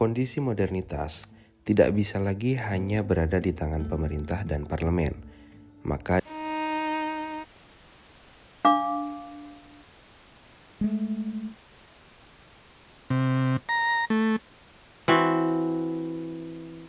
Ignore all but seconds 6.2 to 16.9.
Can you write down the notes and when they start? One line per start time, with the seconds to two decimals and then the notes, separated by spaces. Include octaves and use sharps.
6.31 D#4
8.65 D4 F5 D6
10.81 G#3 A3
13.10 C3
13.69 A#5
14.10 A3
15.08 E3 C4 F#4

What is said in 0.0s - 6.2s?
kondisi modernitas tidak bisa lagi hanya berada di tangan pemerintah dan parlemen, maka